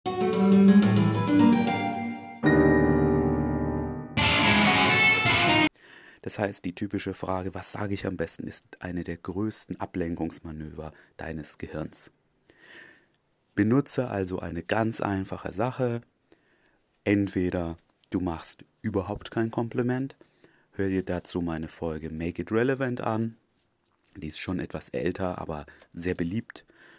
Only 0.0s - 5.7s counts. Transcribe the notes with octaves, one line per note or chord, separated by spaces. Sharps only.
F#4
A3
G3
G3
G#3
A2
E3
B4
D4
A#3
G5
F5
D#1 D3 D#3 B3 G4 A#6
D4 F4
G#3 E4
C#4 F#4
A4
F4 B4
D#4